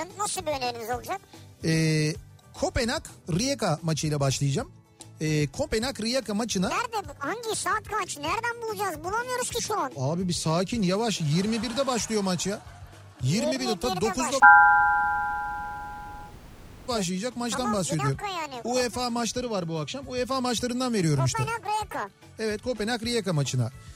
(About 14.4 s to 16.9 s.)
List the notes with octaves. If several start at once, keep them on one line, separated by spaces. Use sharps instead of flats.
G#5 B5 F6 G6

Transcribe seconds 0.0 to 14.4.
Buyurun nasıl bir öneriniz olacak? E, Kopenhag Rijeka maçıyla başlayacağım. E, Kopenhag Rijeka maçına Nerede? Hangi saat kaç? Nereden bulacağız? Bulamıyoruz ki şu an. Abi bir sakin yavaş 21'de başlıyor maç ya. 21'de ta 21'de 9'da başlıyor.